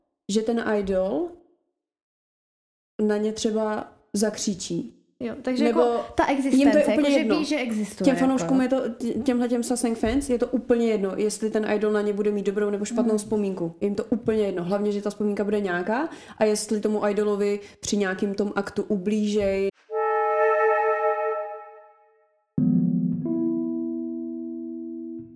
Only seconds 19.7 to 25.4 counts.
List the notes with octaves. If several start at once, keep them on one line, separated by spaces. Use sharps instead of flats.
A4 D#5 G#5
D#3 F3 F#3 G#3 A#3 B3
B3 E4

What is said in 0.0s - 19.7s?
že ten idol na ně třeba zakřičí. Jo, takže Nebo jako ta existence, jim to je úplně jako, jedno. že ví, že existuje. Těm fanouškům jako. je to, těmhle těm Saseng fans je to úplně jedno, jestli ten idol na ně bude mít dobrou nebo špatnou mm. vzpomínku. Je jim to úplně jedno. Hlavně, že ta vzpomínka bude nějaká a jestli tomu idolovi při nějakým tom aktu ublížej